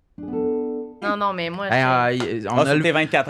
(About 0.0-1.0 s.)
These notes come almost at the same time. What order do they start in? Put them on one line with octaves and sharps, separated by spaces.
D4 G#4 B3 A4